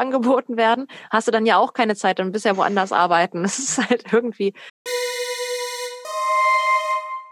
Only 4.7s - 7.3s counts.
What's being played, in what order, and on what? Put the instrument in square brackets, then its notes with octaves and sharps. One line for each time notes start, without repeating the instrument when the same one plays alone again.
[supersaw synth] B4 A#6 C7
[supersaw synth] D#5 [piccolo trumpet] C6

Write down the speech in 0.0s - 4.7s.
angeboten werden, hast du dann ja auch keine Zeit, dann bist ja woanders arbeiten. Es ist halt irgendwie,